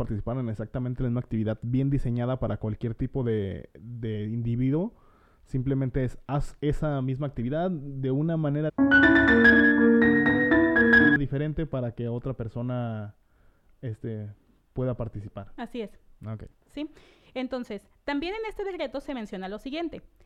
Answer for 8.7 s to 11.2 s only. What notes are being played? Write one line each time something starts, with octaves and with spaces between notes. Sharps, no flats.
C#4
F#6
E4 A6
A6
A#3 A6
G#6
D4
A#3
D3 A#6
B3 A#6
E4 A6
A#3 G#6
G#6
D3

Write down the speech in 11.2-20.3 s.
diferente para que otra persona este, pueda participar. Así es. Ok. ¿sí? Entonces, también en este decreto se menciona lo siguiente.